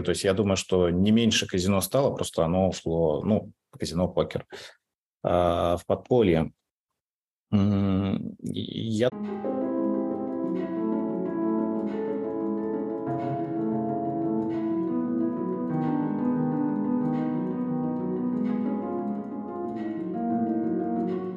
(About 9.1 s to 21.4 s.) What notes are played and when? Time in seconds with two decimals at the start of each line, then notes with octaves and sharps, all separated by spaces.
9.12 G#3
9.28 G4
9.44 C4
9.61 E4
9.77 G#3
9.94 G4
10.11 C4
10.27 E4
10.43 F#3
10.60 E4
10.76 A3
10.92 C#4
11.09 F#3
11.25 E4
11.42 A3
11.58 C#4
11.75 G#3
11.91 A4
12.08 C#4
12.24 E4
12.40 G#3
12.57 A4
12.73 C#4
12.90 E4
13.07 C#3
13.23 C#3
13.39 E3
13.56 A3
13.72 C#3
13.88 C#3
14.05 E3
14.21 A3
14.38 A2
14.54 E4
14.71 F#3
14.87 B3
15.04 A2
15.20 E4
15.37 F#3
15.52 B3
15.69 D#3
15.86 D4
16.02 G#3
16.18 B3
16.35 D#3
16.52 D4
16.68 G#3
16.84 B3
17.01 D#3
17.17 D#4
17.34 F#3
17.50 B3
17.67 D#3
17.83 D#4
18.00 F#3
18.16 B3
18.33 G#3
18.49 G#3
18.66 C#4
18.82 F4
18.98 G#3
19.15 G#3
19.31 C#4
19.48 F4
19.64 A2
19.81 D#4
19.97 F#3
20.14 A#3
20.30 A2
20.46 D#4
20.63 F#3
20.79 A#3
20.96 F#3
21.12 F#4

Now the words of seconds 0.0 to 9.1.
То есть я думаю, что не меньше казино стало, просто оно ушло, ну, казино, покер, а, в подполье. Я